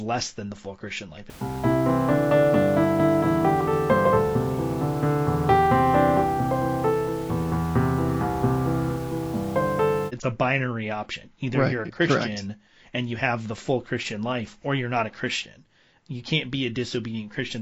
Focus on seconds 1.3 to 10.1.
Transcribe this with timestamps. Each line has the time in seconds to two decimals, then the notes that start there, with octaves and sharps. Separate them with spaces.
1.41 C2
1.64 C3 E4
1.86 E3 C4
2.09 D3 D4
2.31 D3 D4
2.54 G2 D4
2.77 D3 E4
2.99 D3 E4
3.22 E2 E4
3.44 D3 G4
3.60 G4
3.67 D3 A4
3.90 G2 C5
4.05 C5
4.13 D2 A4
4.35 C3
4.58 E3
4.81 D3
5.03 D3
5.27 E2
5.49 E2 G4
5.71 C3 C4
5.93 E3 D4
6.17 C2 G4
6.39 C3
6.51 C5
6.62 E3
6.84 E3 A4
7.07 E3
7.30 E2
7.52 E2
7.75 C3
7.98 E3
8.20 C2
8.43 C3
8.66 E3
8.89 E3
9.11 E3
9.34 G2
9.56 D3 C5
9.78 D3 A4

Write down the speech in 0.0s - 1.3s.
less than the full Christian life.